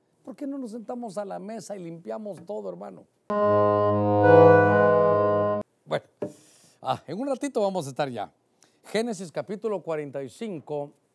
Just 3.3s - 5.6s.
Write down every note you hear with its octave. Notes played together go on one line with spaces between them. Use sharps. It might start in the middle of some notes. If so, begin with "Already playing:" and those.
Already playing: G#3
G#2
G#2
E3 B4
G#3
G#2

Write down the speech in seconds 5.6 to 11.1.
Bueno, ah, en un ratito vamos a estar ya. Génesis capítulo 45,